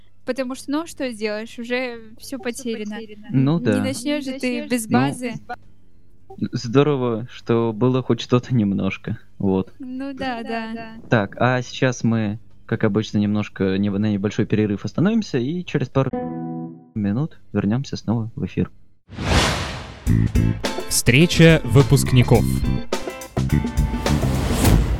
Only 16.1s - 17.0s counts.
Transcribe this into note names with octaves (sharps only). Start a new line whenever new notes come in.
C3 E3 B3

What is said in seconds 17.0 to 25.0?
минут вернемся снова в эфир. Встреча выпускников.